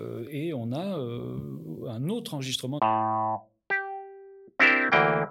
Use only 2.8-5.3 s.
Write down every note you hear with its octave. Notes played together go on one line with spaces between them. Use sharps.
A2
G4
C4 D4 E4 G4 A#4 C5
D2 E3 A#3 G5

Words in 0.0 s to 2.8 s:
et on a un autre enregistrement